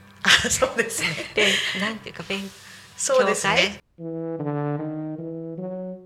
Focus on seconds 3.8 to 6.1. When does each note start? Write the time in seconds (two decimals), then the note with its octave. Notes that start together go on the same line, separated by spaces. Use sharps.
3.99 E3
4.39 D3
4.79 D#3
5.19 E3
5.58 F#3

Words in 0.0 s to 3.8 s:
あそうですね。勉なんていうか勉そうです強会ね。